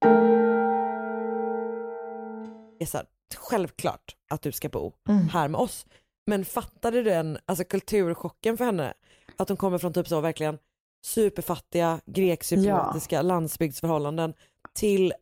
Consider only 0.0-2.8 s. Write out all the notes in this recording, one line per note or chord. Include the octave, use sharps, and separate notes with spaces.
A3 A#4 G5